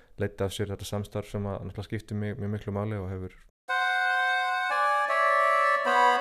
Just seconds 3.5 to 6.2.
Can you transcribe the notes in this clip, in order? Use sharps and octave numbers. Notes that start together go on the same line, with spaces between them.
C5 F#5
D5 G#5
C#5 D5 E5
B3 C5 C#5 B5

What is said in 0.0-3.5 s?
leita af sér þetta samstarf sem að náttúrulega skipti mig mjög miklu máli og hefur